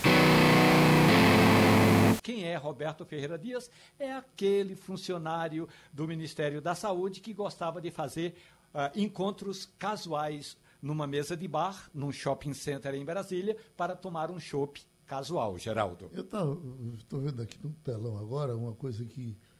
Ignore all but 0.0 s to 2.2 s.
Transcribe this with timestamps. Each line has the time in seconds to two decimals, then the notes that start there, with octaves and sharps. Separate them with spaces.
0.05 D#3 F#3 B3
1.08 G#2 F3 A3 C4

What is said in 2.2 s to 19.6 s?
Quem é Roberto Ferreira Dias? É aquele funcionário do Ministério da Saúde que gostava de fazer uh, encontros casuais numa mesa de bar, num shopping center em Brasília, para tomar um chopp casual, Geraldo. Eu estou vendo aqui no telão agora uma coisa que